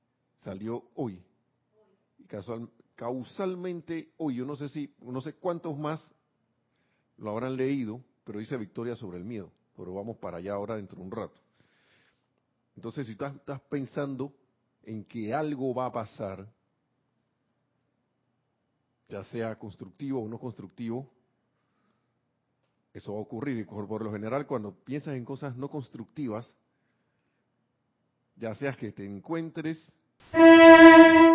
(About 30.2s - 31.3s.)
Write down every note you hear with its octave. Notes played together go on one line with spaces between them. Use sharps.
E4